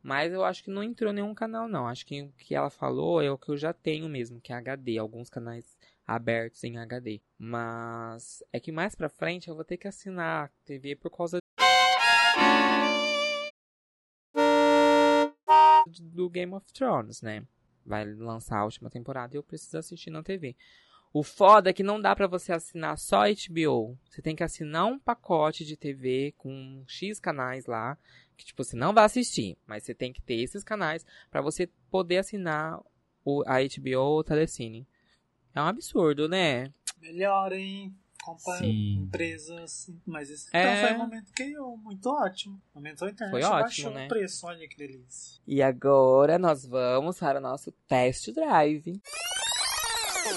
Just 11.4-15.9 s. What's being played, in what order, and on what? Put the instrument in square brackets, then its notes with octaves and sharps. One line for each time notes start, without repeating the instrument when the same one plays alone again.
[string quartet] C5 F#5 C6
F5 G#5 A#5
A3 C#4 D4 F4 F#4
D5
[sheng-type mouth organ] D4 A#4
[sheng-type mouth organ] G4 D#5 [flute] A#5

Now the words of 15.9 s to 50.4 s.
do Game of Thrones, né? Vai lançar a última temporada e eu preciso assistir na TV. O foda é que não dá pra você assinar só HBO. Você tem que assinar um pacote de TV com X canais lá, que tipo você não vai assistir, mas você tem que ter esses canais pra você poder assinar o, a HBO ou o Telecine. É um absurdo, né? Melhor, hein? Compra Sim. empresas. Mas esse É. então foi um momento que eu, muito ótimo. Aumentou a internet Foi e ótimo, baixou né? o preço. Olha que delícia. E agora nós vamos para o nosso test drive.